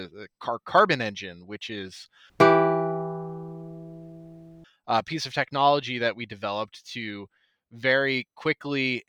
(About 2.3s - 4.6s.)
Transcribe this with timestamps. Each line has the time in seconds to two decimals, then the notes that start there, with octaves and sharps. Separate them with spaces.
2.40 E3 G4 B4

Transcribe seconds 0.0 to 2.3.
the car carbon engine, which is